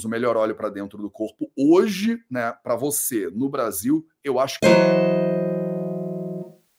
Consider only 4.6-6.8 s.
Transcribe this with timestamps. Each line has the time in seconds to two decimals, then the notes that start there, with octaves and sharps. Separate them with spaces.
4.62 E3 F#3 C5 D#5